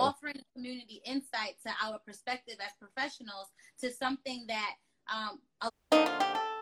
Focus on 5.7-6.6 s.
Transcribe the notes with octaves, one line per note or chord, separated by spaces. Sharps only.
D3 F3 A#3 D#4
F4
G4
A4